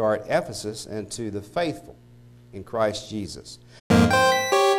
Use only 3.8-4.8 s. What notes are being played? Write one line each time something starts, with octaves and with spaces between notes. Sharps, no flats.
F2 G#2 A#3
C5 G5
B6
G4 C#5